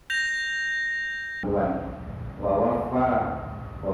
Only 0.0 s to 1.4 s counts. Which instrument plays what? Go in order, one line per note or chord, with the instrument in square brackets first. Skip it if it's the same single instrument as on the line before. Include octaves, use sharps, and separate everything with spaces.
[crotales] G6 A#6 F7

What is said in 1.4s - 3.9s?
Tuhan wa wafa wa